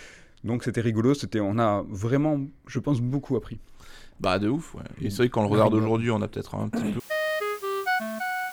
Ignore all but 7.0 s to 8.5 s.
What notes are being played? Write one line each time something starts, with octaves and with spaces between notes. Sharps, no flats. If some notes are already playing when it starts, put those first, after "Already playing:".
D#5
G#4
G4
F#5
A3
F#5